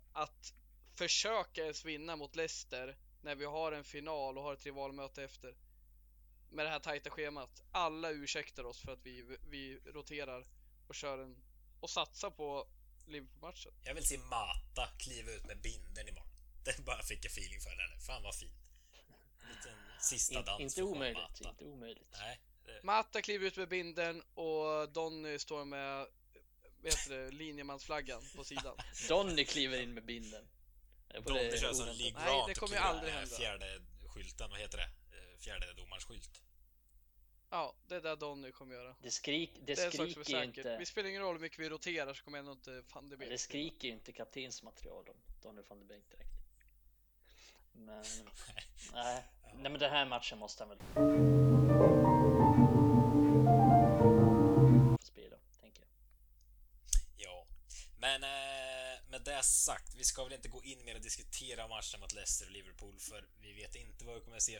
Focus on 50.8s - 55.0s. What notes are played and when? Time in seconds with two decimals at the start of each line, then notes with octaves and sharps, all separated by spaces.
50.96 D3 D#5
51.14 F1
51.32 F1
51.50 D#2
51.68 D#3 D5
51.81 C5
51.86 G1
51.92 D5
52.04 G1 A#5
52.22 F2
52.39 A#1 A5
52.57 A#2 A5
52.75 A#1
52.93 A#2
53.11 D3
53.28 F1
53.46 F1 F5
53.59 G5
53.64 D#2
53.70 F5
53.82 D#3 D5
54.00 A1 A#4
54.18 A1
54.36 G2
54.54 C2
54.71 A#2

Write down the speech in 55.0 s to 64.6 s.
få spela, tänker jag. Ja, men eh, med det sagt, vi ska väl inte gå in mer och diskutera matchen mot Leicester och Liverpool för vi vet inte vad vi kommer att se